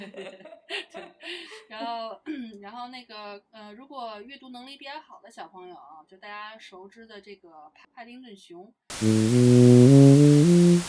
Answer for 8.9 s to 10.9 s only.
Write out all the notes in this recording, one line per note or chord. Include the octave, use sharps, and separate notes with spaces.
A2
B2
C#3
D3
F3